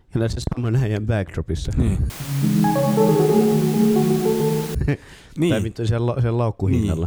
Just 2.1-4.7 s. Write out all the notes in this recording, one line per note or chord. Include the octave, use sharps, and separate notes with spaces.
C#3
E3 G#3 D#4
C#3 G#5
C#5
E3 G#3 D#4
A4
D#3 G#4
F#4
F#3 A3 G#4
F#4
D#3
F#3 A3 G#4
D#3 F#4
F#4
F#3 A3
A4
D#3 A4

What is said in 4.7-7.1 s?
Tai niin. vittu siellä, la- siellä laukkuhinnalla.